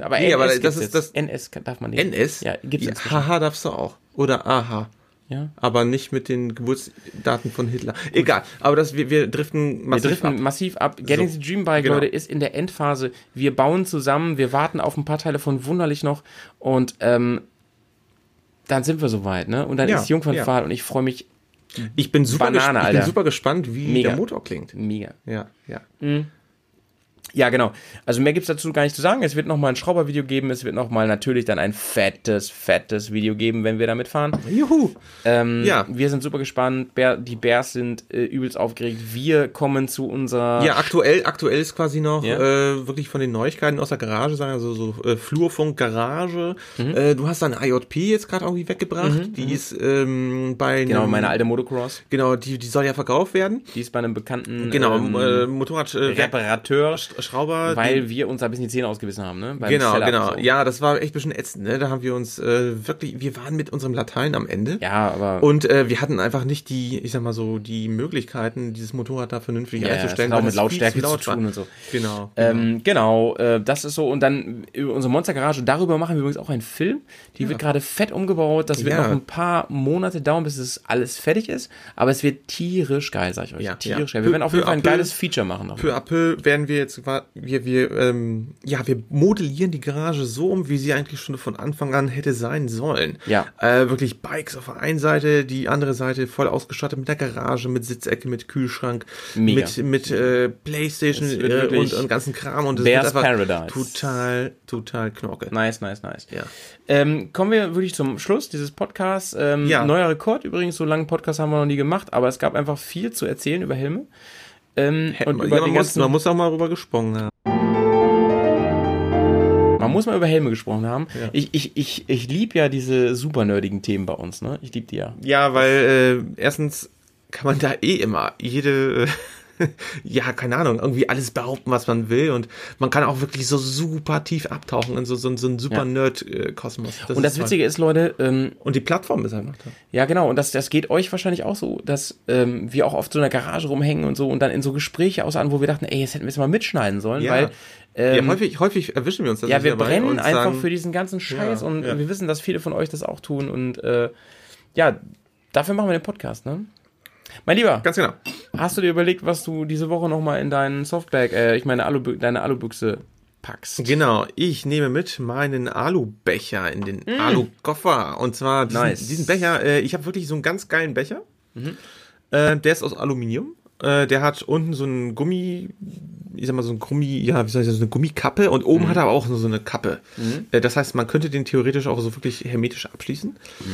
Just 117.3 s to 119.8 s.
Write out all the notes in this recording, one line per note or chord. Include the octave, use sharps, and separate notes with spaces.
A2 F3 A#3 G4 G5
A4 A5
G5
A2 F3 A#3 F4 F5
D#5
F5
D#4 D#5
F2 D#3 A3 D#4 G4 G5
G4 G5
F2 D#3 A3 D#4 F4 F5
A4 A5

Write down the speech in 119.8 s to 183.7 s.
man muss mal über Helme gesprochen haben. Ich, ich, ich, ich liebe ja diese super nerdigen Themen bei uns, ne? Ich liebe die ja. Ja, weil äh, erstens kann man da eh immer jede, äh, ja, keine Ahnung, irgendwie alles behaupten, was man will und man kann auch wirklich so super tief abtauchen in so, so, so einen super Ja. Nerd-Kosmos. Und das Witzige ist, Leute, ähm, Und die Plattform ist einfach da. Ja, genau. Und das, das geht euch wahrscheinlich auch so, dass ähm, wir auch oft so in der Garage rumhängen und so und dann in so Gespräche ausarten, wo wir dachten, ey, jetzt hätten wir es mal mitschneiden sollen, Ja. weil ähm, ja, häufig, häufig erwischen wir uns das ja, wir brennen und einfach sagen, für diesen ganzen Scheiß Ja, und ja. wir wissen, dass viele von euch das auch tun und äh, ja, dafür machen wir den Podcast, ne? Mein Lieber, Ganz genau. hast du dir überlegt, was du diese Woche nochmal in deinen Softbag, äh, ich meine Alu, deine Alubüchse packst? Genau, ich nehme mit meinen Alubecher in den Alukoffer. Und zwar diesen, Mm. Nice. diesen Becher, äh, ich habe wirklich so einen ganz geilen Becher. Äh, der ist aus Aluminium. Äh, der hat unten so einen Gummi, ich sag mal so ein Gummi, ja, wie soll ich sagen, so eine Gummikappe und oben hat er auch so eine Kappe. Äh, das heißt, man könnte den theoretisch auch so wirklich hermetisch abschließen.